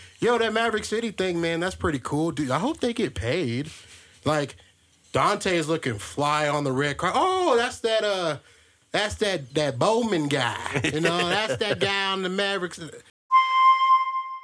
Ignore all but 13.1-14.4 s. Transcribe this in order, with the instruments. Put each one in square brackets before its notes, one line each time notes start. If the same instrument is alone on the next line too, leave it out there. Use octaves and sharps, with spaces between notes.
[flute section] C6